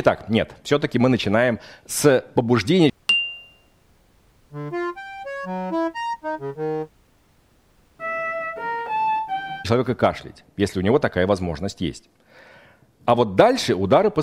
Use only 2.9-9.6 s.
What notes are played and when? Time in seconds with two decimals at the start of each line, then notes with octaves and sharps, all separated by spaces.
3.09 F7
4.53 D3
4.72 F4
4.97 G5
5.26 C#5
5.46 F#3
5.72 E4
5.95 A#5
6.24 D#4
6.40 C#3
6.56 D#3
8.02 E5
8.58 A#4
8.89 A5
9.31 G5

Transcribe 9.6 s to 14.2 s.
человека кашлять, если у него такая возможность есть. А вот дальше удары по